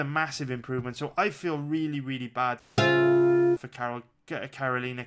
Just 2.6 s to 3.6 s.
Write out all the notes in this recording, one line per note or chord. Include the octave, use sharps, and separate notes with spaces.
C#3 F4 E5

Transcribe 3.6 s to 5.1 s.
for Carol Karolina